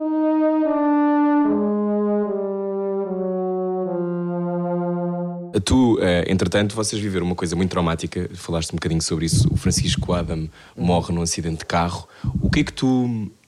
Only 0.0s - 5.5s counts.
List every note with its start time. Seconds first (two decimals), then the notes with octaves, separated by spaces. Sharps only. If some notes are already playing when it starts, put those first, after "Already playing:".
Already playing: D#4
0.65 D4
1.45 G#3
2.26 G3
3.06 F#3
3.86 F3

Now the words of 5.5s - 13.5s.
Tu, eh, entretanto, vocês viveram uma coisa muito traumática. Falaste um bocadinho sobre isso. O Francisco Adam morre num acidente de carro. O que é que tu.